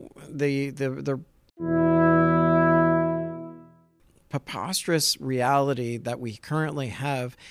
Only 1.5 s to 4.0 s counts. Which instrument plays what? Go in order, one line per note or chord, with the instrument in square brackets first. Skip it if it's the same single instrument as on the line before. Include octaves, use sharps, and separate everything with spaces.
[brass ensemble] E2 B2 E4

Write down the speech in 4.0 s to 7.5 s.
preposterous reality that we currently have